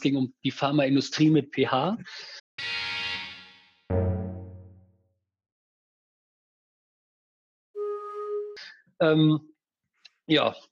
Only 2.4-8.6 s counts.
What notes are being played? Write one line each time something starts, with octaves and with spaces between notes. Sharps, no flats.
C#4 A#4
F#2 A2
G#4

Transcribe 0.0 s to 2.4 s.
ging um die Pharmaindustrie mit PH.